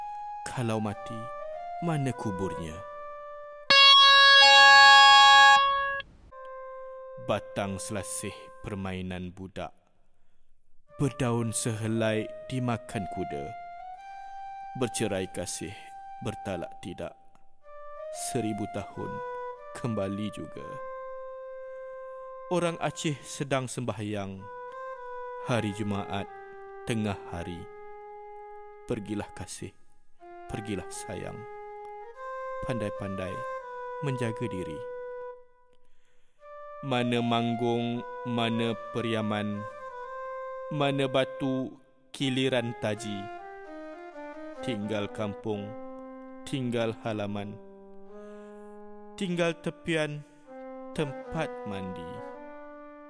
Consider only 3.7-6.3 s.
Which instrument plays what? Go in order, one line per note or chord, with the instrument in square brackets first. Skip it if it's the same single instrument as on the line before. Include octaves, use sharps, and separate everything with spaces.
[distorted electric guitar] C#5
[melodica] G#5